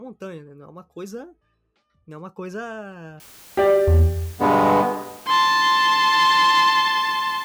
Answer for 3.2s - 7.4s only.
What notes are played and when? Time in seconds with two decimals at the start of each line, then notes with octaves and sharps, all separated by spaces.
3.57 G4 D5
3.87 E2
4.40 G2 B2 D3 G#3 B3
5.27 A5 C6